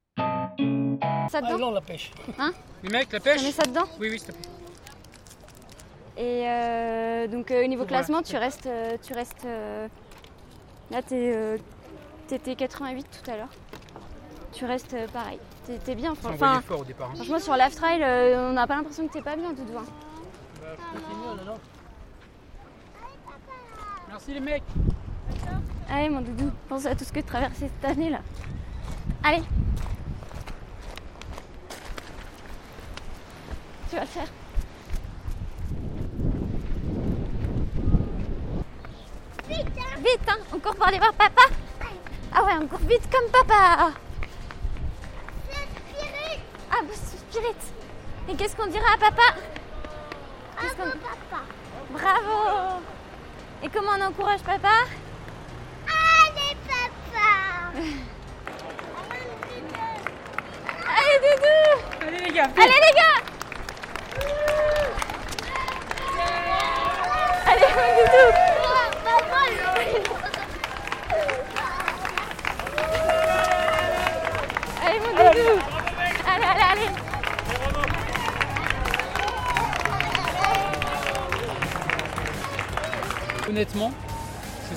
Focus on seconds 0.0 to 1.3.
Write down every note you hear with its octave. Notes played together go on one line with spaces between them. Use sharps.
B1 G2 C4 D#5 A5
C3 A3 C#4
C#3 G#3 B3 E4 D#5 G#5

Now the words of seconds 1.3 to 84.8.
ça Ah dedans non, la pêche. Les mecs, la Je te mets pêche ça dedans Oui, oui, s'il te plaît. Et euh, donc euh, au niveau Voilà. classement, tu restes, euh, tu restes. euh, là, t'es, euh, t'étais 88 tout à l'heure. Tu restes euh, pareil. T'es, bien. Enfin, envoyait fort au départ. hein. franchement, sur l'Af Trail, euh, on n'a pas l'impression que t'es pas bien, Doudou. hein. Bah, continue, là, non Merci les mecs Allez, mon Doudou, pense à tout ce que tu traversé cette année là. Allez. Tu vas le faire. Vite, hein On court pour aller voir papa Ah ouais, on court vite comme papa. Ah, bah, Spirit Et qu'est-ce qu'on dira à papa qu'on- Papa. Bravo. Et comment on encourage papa Allez, papa. Allez, Doudou. Allez les gars Allez, les gars. Allez, mon Doudou Allez, Allez, allez, Honnêtement, je